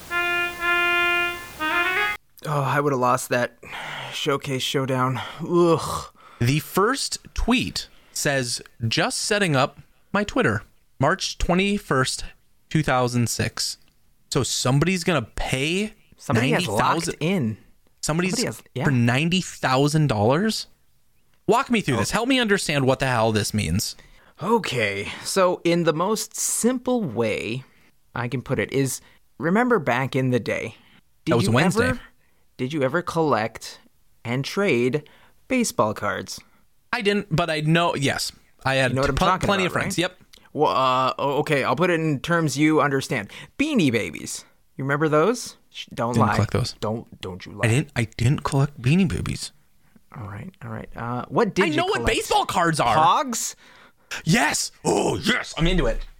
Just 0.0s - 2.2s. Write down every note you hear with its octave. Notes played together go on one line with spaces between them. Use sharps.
F4
F4
D#4
F4
F#4
G#4